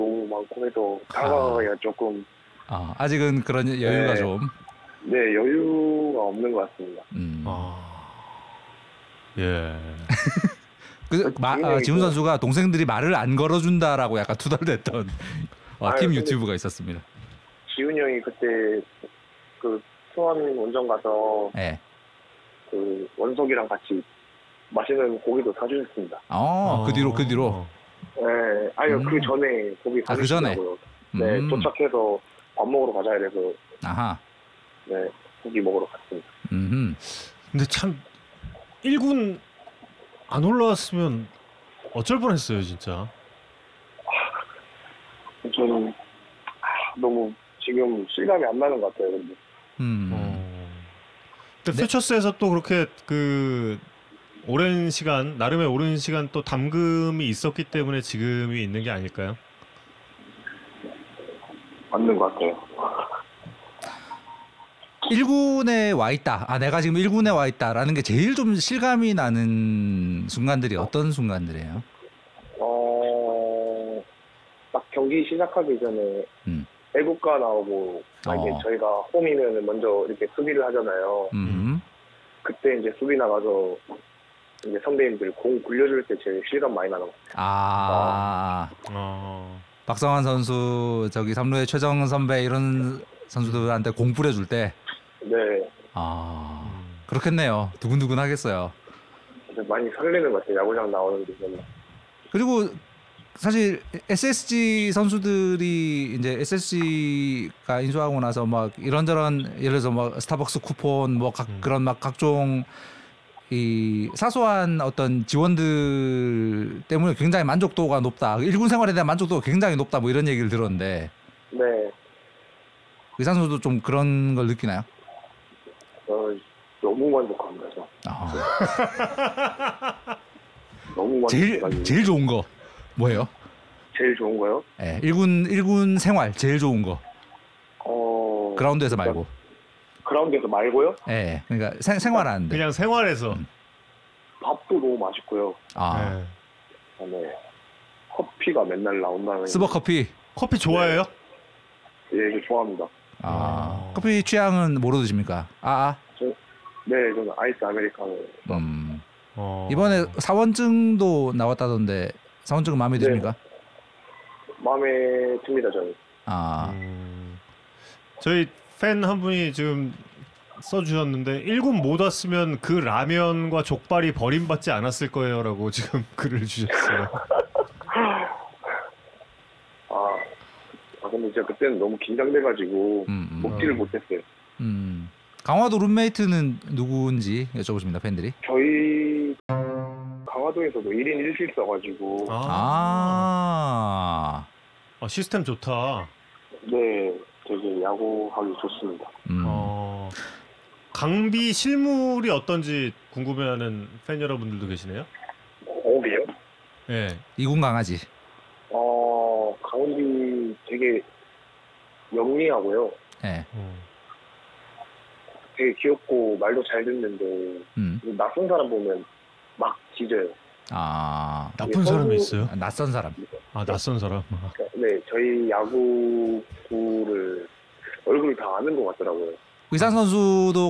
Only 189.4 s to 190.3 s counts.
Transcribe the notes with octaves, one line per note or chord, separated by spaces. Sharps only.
C3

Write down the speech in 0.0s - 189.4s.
너무 많고 해서 다가가기가 조금 아, 아직은 그런 여유가 네. 좀. 네 여유가 없는 것 같습니다. 음. 아. 예. 그, 마, 아, 지훈 그- 선수가 동생들이 말을 안 걸어준다라고 약간 투덜댔던 어, 아유, 팀 유튜브가 있었습니다. 지훈이 형이 그때 그 수원 원정 가서 예. 그 원석이랑 같이 맛있는 고기도 사주셨습니다. 어, 그 뒤로 그 뒤로. 네, 아니요 음. 그 전에 고기 아, 그 전에? 네, 음. 도착해서 밥 먹으러 가자 이래서 아하. 네 고기 먹으러 갔습니다. 음. 근데 참 1군 안 올라왔으면 어쩔 뻔했어요, 진짜. 저는 아, 너무 지금 실감이 안 나는 것 같아요. 근데 음. 어. 근데 네. 퓨처스에서 또 그렇게 그 오랜 시간 나름의 오랜 시간 또 담금이 있었기 때문에 지금이 있는 게 아닐까요? 맞는 것 같아요. 1군에 와 있다. 아 내가 지금 1군에 와 있다라는 게 제일 좀 실감이 나는 순간들이 어떤 순간들이에요? 어, 딱 경기 시작하기 전에 음. 애국가 나오고 만약에 어. 저희가 홈이면 먼저 이렇게 수비를 하잖아요. 음. 그때 이제 수비 나가서 이제 선배님들 공 굴려줄 때 제일 실감 많이 나는 것 같아요. 아 어. 박성환 선수 저기 삼루의 최정 선배 이런 선수들한테 공 뿌려줄 때 네, 아 그렇겠네요. 두근두근 하겠어요. 많이 설레는 것 같아요. 야구장 나오는 게 너무. 그리고 사실 SSG 선수들이 이제 SSG가 인수하고 나서 막 이런저런 예를 들어서 막 스타벅스 쿠폰 뭐각 음. 그런 막 각종 이 사소한 어떤 지원들 때문에 굉장히 만족도가 높다. 일군 생활에 대한 만족도가 굉장히 높다. 뭐 이런 얘기를 들었는데 네, 의상 선수도 좀 그런 걸 느끼나요? 어, 너무 만족합니다. 저. 아, 너무 제일 만족해가지고. 제일 좋은 거 뭐예요? 제일 좋은 거요? 예, 일군 일군 생활 제일 좋은 거 어, 그라운드에서 말고. 그라운드에서 말고요? 예, 그러니까 생, 생활하는데. 그냥 생활에서 밥도 너무 맛있고요. 아, 네. 그다음에 커피가 맨날 나온다는. 스버 커피. 커피 좋아해요? 예, 이거 좋아합니다. 아, 아. 커피 취향은 뭐로 드십니까? 아, 네, 저는 아이스 아메리카노. 아. 음. 어. 이번에 사원증도 나왔다던데 사원증은 마음에 네. 드십니까? 마음에 듭니다, 저는. 아, 음. 저희 팬한 분이 지금 써주셨는데 1군 못 왔으면 그 라면과 족발이 버림받지 않았을 거예요라고 지금 글을 주셨어요. 아, 아 근데 제가 그때는 너무 긴장돼가지고 음, 음. 먹지를 못했어요. 음. 강화도 룸메이트는 누구인지 여쭤보십니다 팬들이. 저희